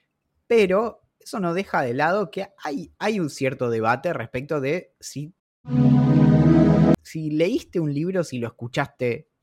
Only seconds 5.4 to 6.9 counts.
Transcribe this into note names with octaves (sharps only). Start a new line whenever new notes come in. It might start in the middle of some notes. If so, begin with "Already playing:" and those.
D#2 C#3 G#3 B3
D#3 D#4
E3 E4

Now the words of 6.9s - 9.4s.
si leíste un libro, si lo escuchaste